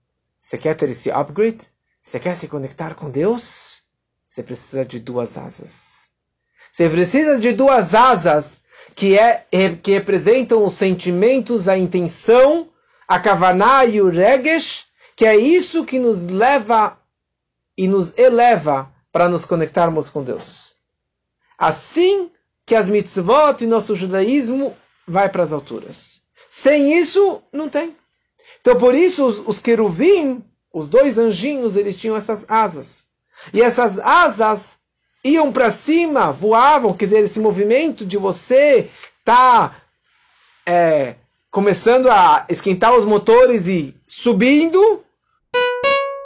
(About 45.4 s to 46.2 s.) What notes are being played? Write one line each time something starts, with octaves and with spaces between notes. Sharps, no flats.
B4
C#5